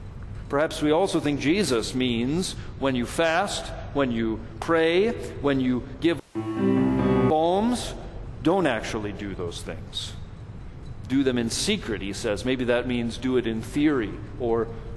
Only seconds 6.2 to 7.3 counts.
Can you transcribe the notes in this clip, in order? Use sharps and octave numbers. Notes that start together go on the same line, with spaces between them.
A2
G3 C4
C2
B2 G3 C4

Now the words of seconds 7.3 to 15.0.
alms, don't actually do those things. do them in secret, he says. Maybe that means do it in theory or